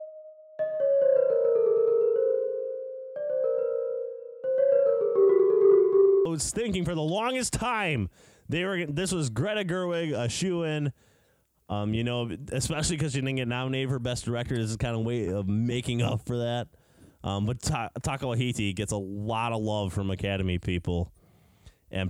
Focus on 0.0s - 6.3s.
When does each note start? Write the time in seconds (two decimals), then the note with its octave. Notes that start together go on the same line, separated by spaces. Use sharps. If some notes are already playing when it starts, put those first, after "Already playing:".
Already playing: D#5
0.59 D#5
0.80 C#5
1.02 C5
1.16 B4
1.30 A#4
1.45 A#4
1.55 A4
1.66 G#4
1.77 A#4
1.87 A#4
2.01 B4
2.16 C5
3.16 D5
3.30 C5
3.44 A#4
3.58 B4
4.44 C5
4.58 C#5
4.72 B4
4.86 A#4
5.01 G#4
5.15 G4
5.29 F#4
5.39 G#4
5.50 A4
5.61 G4
5.71 F#4
5.93 G4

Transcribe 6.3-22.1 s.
was thinking for the longest time they were this was Greta Gerwig a shoe in. Um, you know, especially because she didn't get nominated for best director. This is kind of way of making up for that. Um, but Ta- gets a lot of love from Academy people and